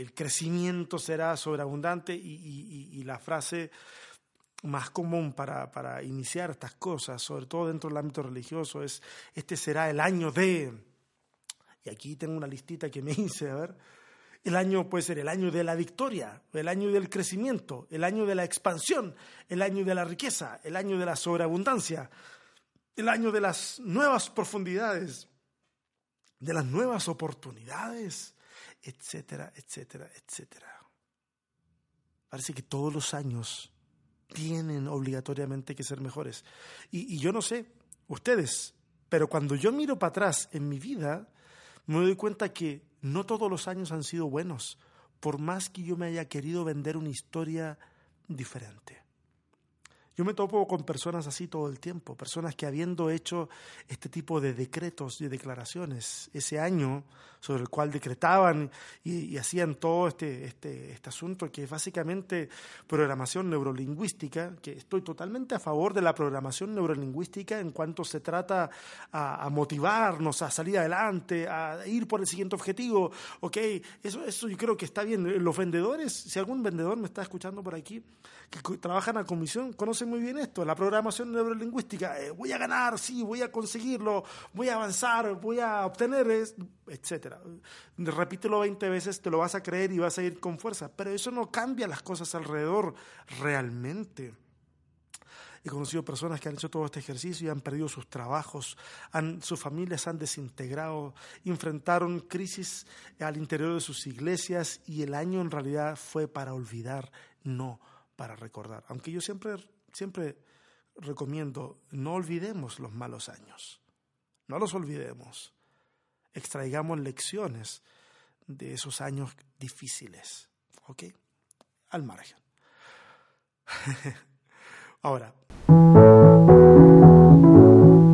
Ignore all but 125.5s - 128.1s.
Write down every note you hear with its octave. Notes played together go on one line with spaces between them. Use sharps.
E3
A2 A4 C#5
E3
E2 F#4 B4
C#3 E3
E2
C#3 E3
E4
A2 C#4 F#4
E3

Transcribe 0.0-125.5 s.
el crecimiento será sobreabundante y, la frase más común para, para, iniciar estas cosas, sobre todo dentro del ámbito religioso, es este será el año de... Y aquí tengo una listita que me hice, a ver, el año puede ser el año de la victoria, el año del crecimiento, el año de la expansión, el año de la riqueza, el año de la sobreabundancia, el año de las nuevas profundidades, de las nuevas oportunidades, etcétera, etcétera, etcétera. Parece que todos los años tienen obligatoriamente que ser mejores. Y, y yo no sé, ustedes, pero cuando yo miro para atrás en mi vida, me doy cuenta que no todos los años han sido buenos, por más que yo me haya querido vender una historia diferente. Yo me topo con personas así todo el tiempo, personas que habiendo hecho este tipo de decretos y declaraciones ese año sobre el cual decretaban y, hacían todo este, este, este, asunto que es básicamente programación neurolingüística, que estoy totalmente a favor de la programación neurolingüística en cuanto se trata a, motivarnos a salir adelante, a ir por el siguiente objetivo, ok, eso, eso yo creo que está bien. Los vendedores, si algún vendedor me está escuchando por aquí, que trabajan a comisión, conocen muy bien esto, la programación neurolingüística. Eh, voy a ganar, sí, voy a conseguirlo, voy a avanzar, voy a obtener, etc. Repítelo 20 veces, te lo vas a creer y vas a ir con fuerza. Pero eso no cambia las cosas alrededor realmente. He conocido personas que han hecho todo este ejercicio y han perdido sus trabajos, sus familias han desintegrado, enfrentaron crisis al interior de sus iglesias y el año en realidad fue para olvidar, no para recordar. Aunque yo siempre, siempre recomiendo, no olvidemos los malos años, no los olvidemos, extraigamos lecciones de esos años difíciles, ¿ok? Al margen. Ahora,